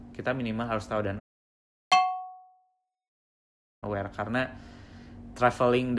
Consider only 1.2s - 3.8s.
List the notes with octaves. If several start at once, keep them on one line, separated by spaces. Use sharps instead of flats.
F#5 C#6 E7